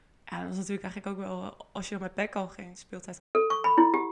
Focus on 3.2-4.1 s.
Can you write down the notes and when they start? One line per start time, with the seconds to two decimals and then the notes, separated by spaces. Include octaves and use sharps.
3.35 A4
3.50 C#6
3.64 B5
3.78 E4
3.94 G4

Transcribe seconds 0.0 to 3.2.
Ja, dat is natuurlijk eigenlijk ook wel, als je dan met PEC al geen speeltijd